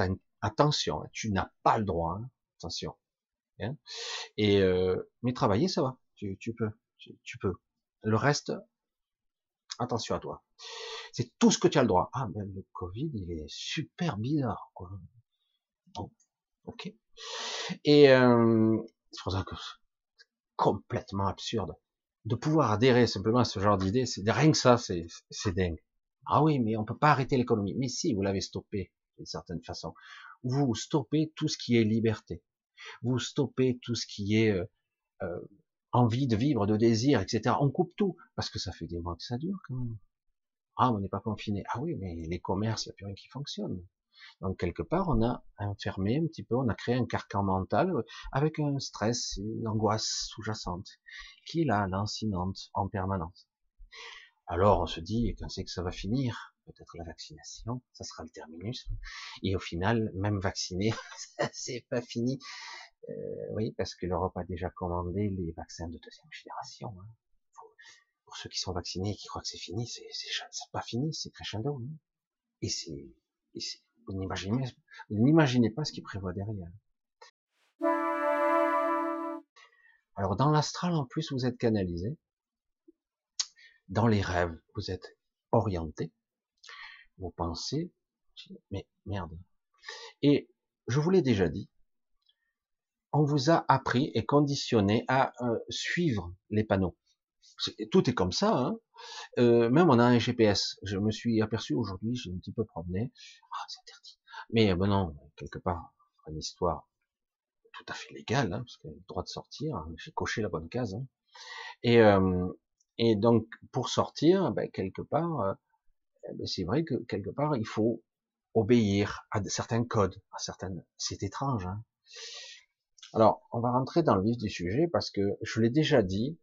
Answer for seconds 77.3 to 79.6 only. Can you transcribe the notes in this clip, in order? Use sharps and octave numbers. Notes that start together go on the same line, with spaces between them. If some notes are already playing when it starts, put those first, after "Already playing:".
D4 E4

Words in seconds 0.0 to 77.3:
Attention, tu n'as pas le droit. Hein. Attention. Hein. et euh, mais travailler, ça va. Tu, tu peux, tu, peux. Le reste, attention à toi. C'est tout ce que tu as le droit. Ah, mais le Covid, il est super bizarre, quoi. Bon, ok. Et euh, c'est pour ça que c'est complètement absurde de pouvoir adhérer simplement à ce genre d'idée. C'est rien que ça, c'est c'est dingue. Ah oui, mais on peut pas arrêter l'économie. Mais si, vous l'avez stoppé d'une certaine façon. Vous stoppez tout ce qui est liberté vous stoppez tout ce qui est euh, euh, envie de vivre, de désir, etc. On coupe tout, parce que ça fait des mois que ça dure quand même. Ah, on n'est pas confiné. Ah oui, mais les commerces, il n'y a plus rien qui fonctionne. Donc quelque part, on a enfermé un petit peu, on a créé un carcan mental avec un stress, une angoisse sous-jacente, qui est là, lancinante, en permanence. Alors on se dit, quand c'est que ça va finir? Peut-être la vaccination, ça sera le terminus. Et au final, même vacciné, c'est pas fini. Euh, oui, parce que l'Europe a déjà commandé les vaccins de deuxième génération. Hein. pour ceux qui sont vaccinés et qui croient que c'est fini, c'est pas fini, c'est crescendo. Hein. Et c'est Vous n'imaginez pas ce qu'il prévoit derrière.